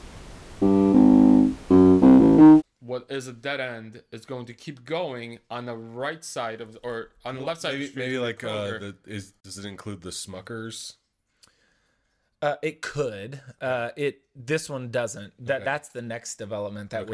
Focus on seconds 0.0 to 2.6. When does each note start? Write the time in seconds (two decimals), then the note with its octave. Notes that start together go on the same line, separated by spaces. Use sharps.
0.62 G2
0.94 G#1
1.70 F#2
2.01 C2
2.20 A1
2.38 D#3